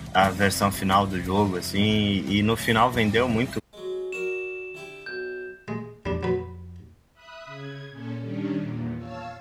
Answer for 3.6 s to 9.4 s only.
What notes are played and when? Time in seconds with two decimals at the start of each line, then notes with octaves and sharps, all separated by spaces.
3.73 F#3 G#3
4.12 F#4 A#4 D5 E7
4.75 D3 E4 G4
5.06 B1 G6
5.68 G#3
6.06 F2 G3 D4
6.23 F#3 B4
7.14 E5 B5 D#6 F#6
7.45 C#3 G#6
7.90 A#2 C#4 A4
8.19 D#3 G3 C#4 D4
8.59 E2 A#2
8.96 C#5 F5 A5 E6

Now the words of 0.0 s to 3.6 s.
a versão final do jogo, assim, e no final vendeu muito